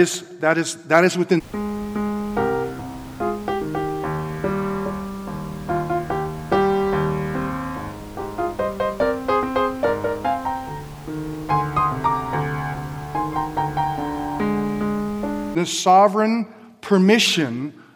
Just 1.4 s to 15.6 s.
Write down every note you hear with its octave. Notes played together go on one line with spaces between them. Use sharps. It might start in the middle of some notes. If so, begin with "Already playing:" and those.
G#3
G#3
C2 G4 A#4
C2
G#3 F4 G#4
G4
D#3
G4
D#2
G3
G3
D#2
D#2 F4
F4
D#2 G4
G3 G4
D#2
C4
G#2
G#2 G4
F4 G#4
G3 C5 D#5
C5 D#5
C4 A#4 D5
G#4 C5
C4
G#4 C5
G#2 A#4 D5
A#4 D5
C4 F5 G#5
G5 A#5
D2
D#3
D2 G#5 C6
C6 D#6
C3
A#5 D6
D2
D2
D#3 G#5 C6
C6
G5 A#5
D2 G5 A#5
G5 A#5
D3
G#3
G#3
D4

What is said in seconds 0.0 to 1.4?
is, that is, that is within